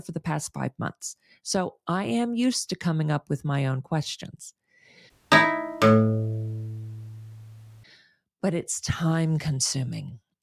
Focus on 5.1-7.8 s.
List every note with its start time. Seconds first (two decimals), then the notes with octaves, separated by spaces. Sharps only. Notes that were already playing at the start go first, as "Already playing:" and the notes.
5.32 D#4 E4
5.82 A2